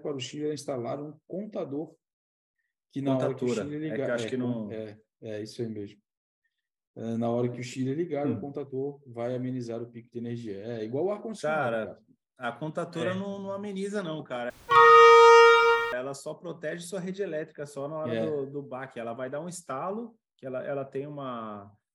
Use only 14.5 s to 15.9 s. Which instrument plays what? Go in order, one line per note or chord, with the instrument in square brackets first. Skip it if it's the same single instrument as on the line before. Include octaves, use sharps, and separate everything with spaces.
[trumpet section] A#4 [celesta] C#6 D#6